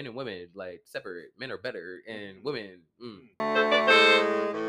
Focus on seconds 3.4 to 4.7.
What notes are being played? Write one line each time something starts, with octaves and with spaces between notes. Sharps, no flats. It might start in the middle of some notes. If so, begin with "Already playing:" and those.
Already playing: D2 D3 A3
A4 C5
B4 D5
A2 G#3 A4 C5
A2 E3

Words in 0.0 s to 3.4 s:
and women like separate. Men are better and Mhm. women mm, Mm.